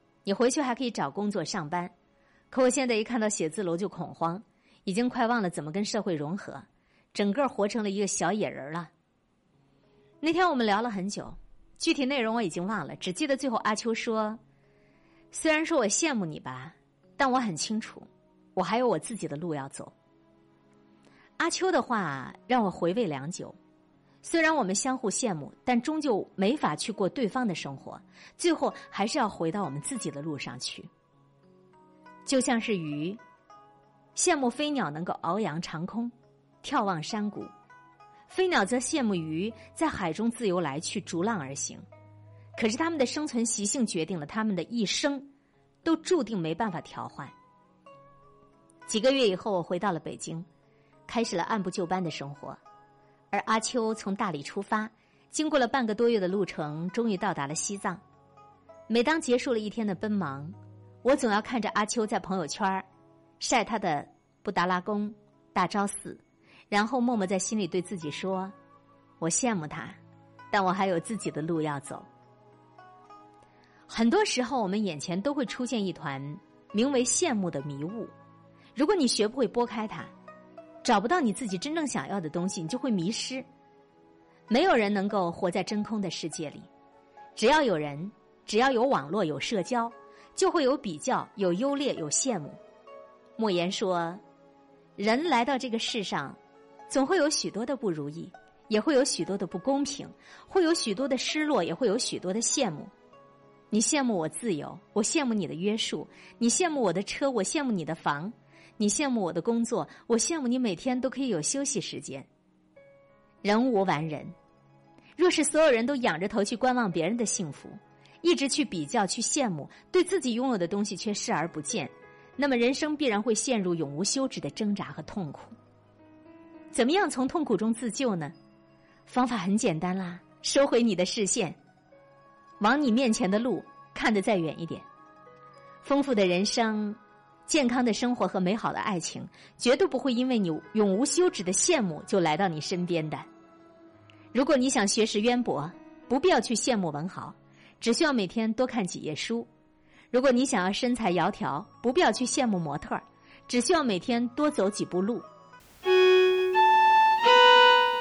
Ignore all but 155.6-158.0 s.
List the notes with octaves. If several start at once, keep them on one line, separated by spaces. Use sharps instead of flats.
F#4 G#5
A5
B4 A#5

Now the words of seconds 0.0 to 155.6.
你回去还可以找工作上班，可我现在一看到写字楼就恐慌。”已经快忘了怎么跟社会融合，整个活成了一个小野人了。那天我们聊了很久，具体内容我已经忘了，只记得最后阿秋说：“虽然说我羡慕你吧，但我很清楚，我还有我自己的路要走。”阿秋的话让我回味良久。虽然我们相互羡慕，但终究没法去过对方的生活，最后还是要回到我们自己的路上去。就像是鱼。羡慕飞鸟能够翱翔长空，眺望山谷；飞鸟则羡慕鱼在海中自由来去，逐浪而行。可是它们的生存习性决定了它们的一生，都注定没办法调换。几个月以后，我回到了北京，开始了按部就班的生活。而阿秋从大理出发，经过了半个多月的路程，终于到达了西藏。每当结束了一天的奔忙，我总要看着阿秋在朋友圈晒他的布达拉宫、大昭寺，然后默默在心里对自己说：“我羡慕他，但我还有自己的路要走。”很多时候，我们眼前都会出现一团名为羡慕的迷雾。如果你学不会拨开它，找不到你自己真正想要的东西，你就会迷失。没有人能够活在真空的世界里，只要有人。只要有网络、有社交，就会有比较、有优劣、有羡慕。莫言说：“人来到这个世上，总会有许多的不如意，也会有许多的不公平，会有许多的失落，也会有许多的羡慕。你羡慕我自由，我羡慕你的约束；你羡慕我的车，我羡慕你的房；你羡慕我的工作，我羡慕你每天都可以有休息时间。人无完人，若是所有人都仰着头去观望别人的幸福。”一直去比较、去羡慕，对自己拥有的东西却视而不见，那么人生必然会陷入永无休止的挣扎和痛苦。怎么样从痛苦中自救呢？方法很简单啦，收回你的视线，往你面前的路看得再远一点。丰富的人生、健康的生活和美好的爱情，绝对不会因为你永无休止的羡慕就来到你身边的。如果你想学识渊博，不必要去羡慕文豪。只需要每天多看几页书。如果你想要身材窈窕，不必要去羡慕模特儿，只需要每天多走几步路。